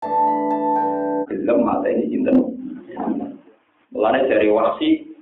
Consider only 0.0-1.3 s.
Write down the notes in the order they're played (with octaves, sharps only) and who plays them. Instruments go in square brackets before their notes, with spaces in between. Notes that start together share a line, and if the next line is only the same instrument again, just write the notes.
[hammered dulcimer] G2 E3 A3 D4 A5
B5
A5
G2 E3 A3 D4 G5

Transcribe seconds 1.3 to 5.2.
gelem mata ini cinten. Mulanya dari wasi,